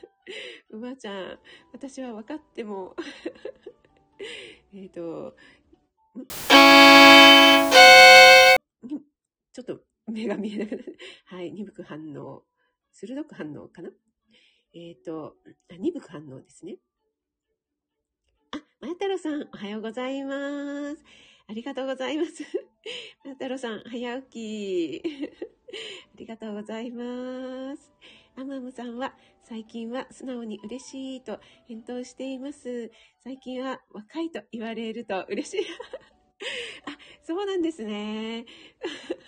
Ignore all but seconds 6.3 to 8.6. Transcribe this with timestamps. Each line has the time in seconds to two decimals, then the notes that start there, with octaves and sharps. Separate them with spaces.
6.50 C#4 E4
7.71 C5 F#5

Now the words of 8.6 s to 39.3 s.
ちょっと目が見えなくなる。はい、鈍く反応。鋭く反応かな？えっ、ー、と、鈍く反応ですね。あ、まや太郎さん、おはようございます。ありがとうございます。まや太郎さん、早起き。ありがとうございます。アマムさんは、最近は素直に嬉しいと返答しています。最近は若いと言われると嬉しい。あ、そうなんですね。